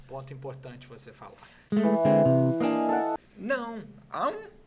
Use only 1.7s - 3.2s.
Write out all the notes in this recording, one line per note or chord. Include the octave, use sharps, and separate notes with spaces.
G#3 A3
E3
D3 G#3 C4
C3 E3
A#3 D4 D#5 F5 G#5
A4 F#5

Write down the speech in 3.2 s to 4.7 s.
Não, há um,